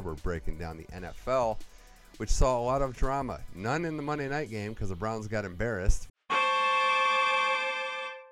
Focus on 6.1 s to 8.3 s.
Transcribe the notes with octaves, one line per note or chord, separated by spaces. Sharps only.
C5 A5 C#6 D6